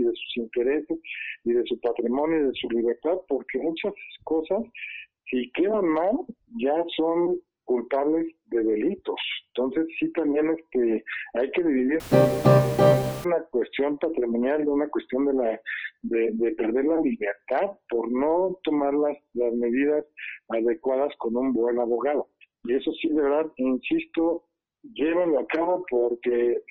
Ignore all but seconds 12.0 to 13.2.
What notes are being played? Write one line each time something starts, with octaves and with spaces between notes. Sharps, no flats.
C3 D#3 G3 C4 G4
C3 D#3 G3 C4 G4
C3 D#3 G3 C4 G4